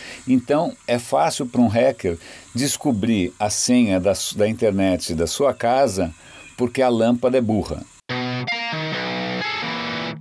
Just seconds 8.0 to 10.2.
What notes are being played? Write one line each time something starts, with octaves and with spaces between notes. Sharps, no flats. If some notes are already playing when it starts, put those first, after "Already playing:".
B2
F5 A#5
D#3
B1
G#4 A4
A#2 E3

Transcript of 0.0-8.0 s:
Então é fácil para um hacker descobrir a senha da, da internet da sua casa porque a lâmpada é burra.